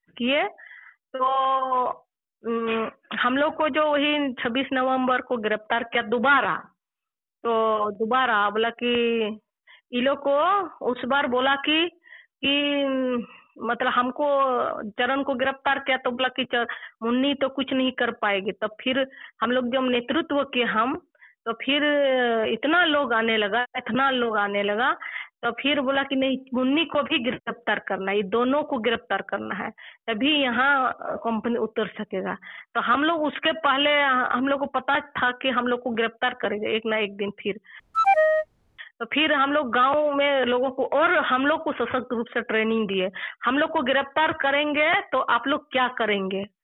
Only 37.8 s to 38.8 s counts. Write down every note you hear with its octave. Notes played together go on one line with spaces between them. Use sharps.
E6
G5
D#5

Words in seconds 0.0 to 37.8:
किए। तो हम लोग को जो वही छब्बीस नवंबर को गिरफ़्तार किया दोबारा। तो दोबारा बोला कि इन लोग को उस बार बोला कि कि मतलब हमको चरण को गिरफ़्तार किया तो बोला कि मुन्नी तो कुछ नहीं कर पाएगी। तब फिर हम लोग जब नेतृत्व किए हम तो फिर इतना लोग आने लगा, इतना लोग आने लगा तो फिर बोला कि नहीं, मुन्नी को भी गिरफ़्तार करना है दोनों को गिरफ़्तार करना है, तभी यहाँ कंपनी उतर सकेगा। तो हम लोग उसके पहले, हम लोग को पता था कि हम लोग को गिरफ़्तार करेगा एक ना एक दिन फिर।